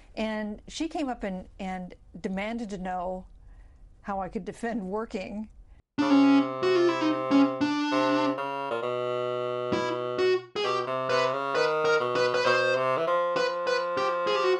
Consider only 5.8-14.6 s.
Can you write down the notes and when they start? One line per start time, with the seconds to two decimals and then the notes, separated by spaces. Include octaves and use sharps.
5.99 C#3 D4
6.10 C3 C#4
6.63 F#4
6.75 F4
6.89 E4
7.01 D#4
7.31 C#4
7.61 D4
7.92 C3
8.37 C#3
8.71 A#2
8.82 B2
9.73 E4
10.19 F#4
10.56 G#4
10.64 B2 G4
10.87 C3
11.10 C3 B4
11.33 C#3
11.55 D#3 B4
11.85 A#4
12.00 B2
12.16 B4
12.34 B4
12.45 B2 C5
12.76 C3
12.97 E3
13.07 F3
13.36 F3 B4
13.67 B4
13.97 G4
14.27 G#4
14.36 G4
14.44 F#4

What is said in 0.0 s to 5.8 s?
And she came up and, and demanded to know how I could defend working